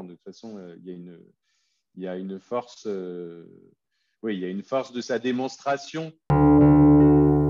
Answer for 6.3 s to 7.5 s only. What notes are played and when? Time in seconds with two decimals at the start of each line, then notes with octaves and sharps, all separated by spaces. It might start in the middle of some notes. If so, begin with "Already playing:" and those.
Already playing: D2
6.61 D2
7.00 F#4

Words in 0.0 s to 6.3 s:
de toute façon, il y a une, y a une force oui, il y a une force de sa démonstration